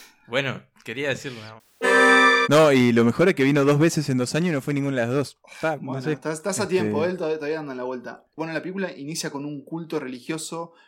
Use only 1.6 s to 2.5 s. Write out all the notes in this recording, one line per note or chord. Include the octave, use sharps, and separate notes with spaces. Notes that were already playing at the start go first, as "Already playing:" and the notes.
G3 C4 A#4 D6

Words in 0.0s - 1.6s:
Bueno, quería decirlo. nada más.